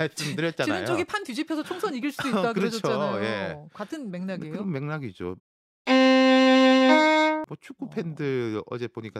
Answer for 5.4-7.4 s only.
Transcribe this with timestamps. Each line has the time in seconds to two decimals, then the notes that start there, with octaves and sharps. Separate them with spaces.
5.87 C4
6.89 D#4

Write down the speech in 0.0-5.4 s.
말씀 드렸잖아요. 지는 쪽이 판 뒤집혀서 총선 이길 수도 있다 어, 그렇죠. 그러셨잖아요. 예. 같은 맥락이에요. 그런 맥락이죠.